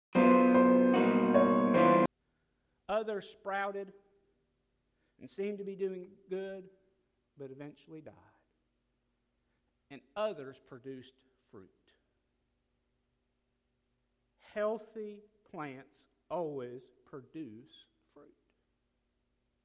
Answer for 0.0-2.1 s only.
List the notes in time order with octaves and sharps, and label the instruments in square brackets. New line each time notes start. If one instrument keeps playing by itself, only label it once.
[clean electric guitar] F#3 B3 D4 F4 [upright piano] C5
[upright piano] C5
[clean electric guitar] B2 G3 A#3 D#4 F#4
[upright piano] C#5
[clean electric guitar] E3 G3 B3 D4 F4 [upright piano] C5